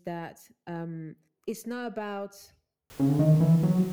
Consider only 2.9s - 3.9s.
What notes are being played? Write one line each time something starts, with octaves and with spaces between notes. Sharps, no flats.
C#3
D3
D#3
E3
F#3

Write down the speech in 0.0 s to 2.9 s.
that um, it's not about